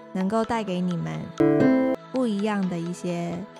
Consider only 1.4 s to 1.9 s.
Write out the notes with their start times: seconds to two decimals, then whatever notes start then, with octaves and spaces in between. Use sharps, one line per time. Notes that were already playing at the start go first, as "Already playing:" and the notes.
Already playing: D3 E4
1.60 C4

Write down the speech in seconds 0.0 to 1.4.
能够带给你们